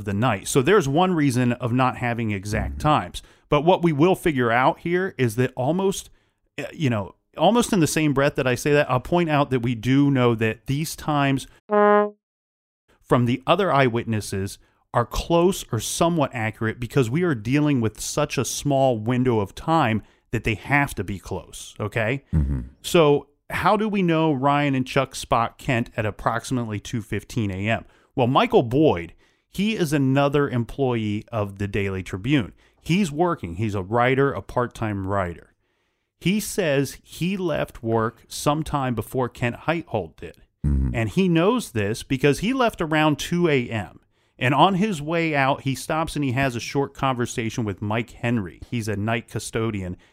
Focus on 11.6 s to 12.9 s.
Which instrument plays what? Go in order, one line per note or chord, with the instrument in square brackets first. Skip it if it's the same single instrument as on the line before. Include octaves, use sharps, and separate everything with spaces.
[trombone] G#3